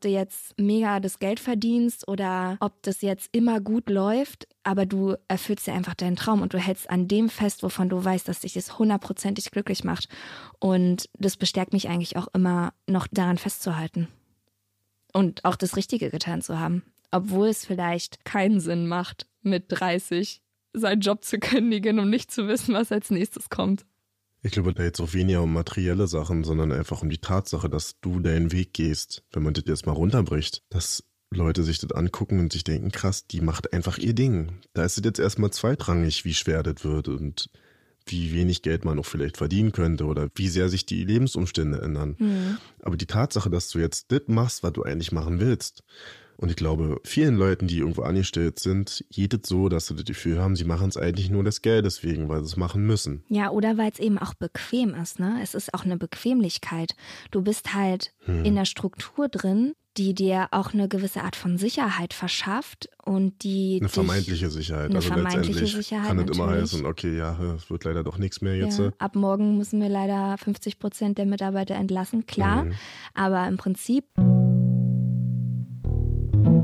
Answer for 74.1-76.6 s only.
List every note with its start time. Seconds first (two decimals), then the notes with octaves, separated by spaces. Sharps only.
74.18 B2 F#3
75.84 D#1
76.33 G#2
76.44 E3 A3 A#3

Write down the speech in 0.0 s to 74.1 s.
du jetzt mega das Geld verdienst oder ob das jetzt immer gut läuft, aber du erfüllst dir einfach deinen Traum und du hältst an dem fest, wovon du weißt, dass dich das hundertprozentig glücklich macht. Und das bestärkt mich eigentlich auch immer, noch daran festzuhalten. Und auch das Richtige getan zu haben. Obwohl es vielleicht keinen Sinn macht, mit 30 seinen Job zu kündigen und nicht zu wissen, was als nächstes kommt. Ich glaube, da jetzt auch weniger um materielle Sachen, sondern einfach um die Tatsache, dass du deinen Weg gehst. Wenn man das jetzt mal runterbricht, dass Leute sich das angucken und sich denken, krass, die macht einfach ihr Ding. Da ist es jetzt erstmal zweitrangig, wie schwer das wird und wie wenig Geld man auch vielleicht verdienen könnte oder wie sehr sich die Lebensumstände ändern. Aber die Tatsache, dass du jetzt das machst, was du eigentlich machen willst. Und ich glaube, vielen Leuten, die irgendwo angestellt sind, geht es so, dass sie das Gefühl haben, sie machen es eigentlich nur des Geldes wegen, weil sie es machen müssen. Ja, oder weil es eben auch bequem ist, ne? Es ist auch eine Bequemlichkeit. Du bist halt in der Struktur drin, die dir auch eine gewisse Art von Sicherheit verschafft und die Eine vermeintliche Sicherheit. Eine also vermeintliche letztendlich Sicherheit kann es immer heißen, okay, ja, es wird leider doch nichts mehr jetzt. Ja, ab morgen müssen wir leider 50 Prozent der Mitarbeiter entlassen, klar. Mhm. Aber im Prinzip